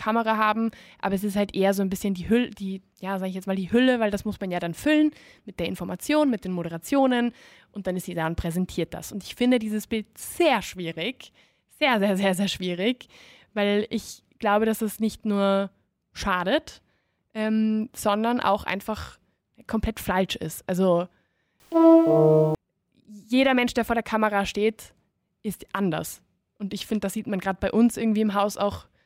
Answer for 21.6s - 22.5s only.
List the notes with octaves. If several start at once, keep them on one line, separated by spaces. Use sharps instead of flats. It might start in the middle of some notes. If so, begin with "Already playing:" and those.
E4
D#3